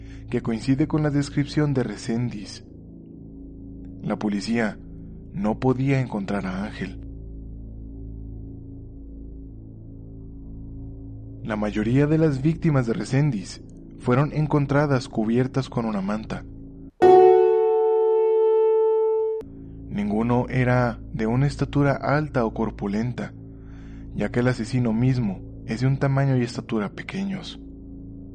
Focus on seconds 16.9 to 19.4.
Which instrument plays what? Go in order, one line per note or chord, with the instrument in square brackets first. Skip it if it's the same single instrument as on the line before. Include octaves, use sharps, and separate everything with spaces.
[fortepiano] F#4 [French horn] A4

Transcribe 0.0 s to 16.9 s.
que coincide con la descripción de Resendiz. La policía no podía encontrar a Ángel. La mayoría de las víctimas de Resendiz fueron encontradas cubiertas con una manta.